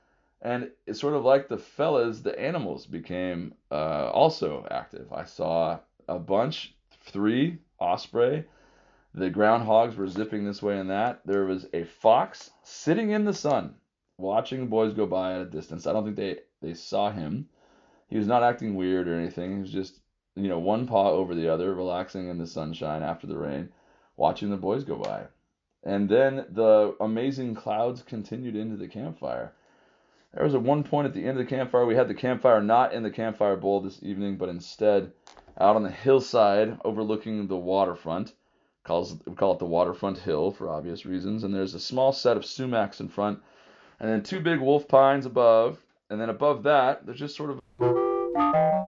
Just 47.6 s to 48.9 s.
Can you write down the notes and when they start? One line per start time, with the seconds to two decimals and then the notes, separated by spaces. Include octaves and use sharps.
47.81 B2 F4 B4
47.96 G4
48.35 D4 F5 D#6
48.53 E3 D#5 G5
48.72 F#3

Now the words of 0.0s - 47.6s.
and it's sort of like the fellas, the animals became uh, also active. I saw a bunch, three osprey. The groundhogs were zipping this way and that. There was a fox sitting in the sun, watching the boys go by at a distance. I don't think they they saw him. He was not acting weird or anything. He was just you know one paw over the other, relaxing in the sunshine after the rain, watching the boys go by. And then the amazing clouds continued into the campfire there was at one point at the end of the campfire, we had the campfire not in the campfire bowl this evening, but instead out on the hillside overlooking the waterfront. Calls, we call it the waterfront hill for obvious reasons. And there's a small set of sumacs in front, and then two big wolf pines above, and then above that, there's just sort of